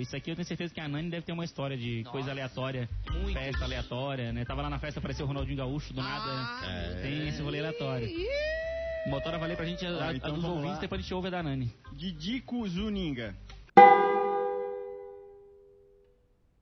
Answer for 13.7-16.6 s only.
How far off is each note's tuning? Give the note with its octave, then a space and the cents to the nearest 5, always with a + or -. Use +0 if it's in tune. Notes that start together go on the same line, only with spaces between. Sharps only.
G4 +45 B4 -5